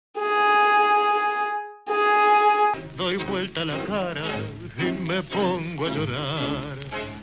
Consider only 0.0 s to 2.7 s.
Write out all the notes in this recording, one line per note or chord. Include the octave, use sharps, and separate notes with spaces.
G#4
G#4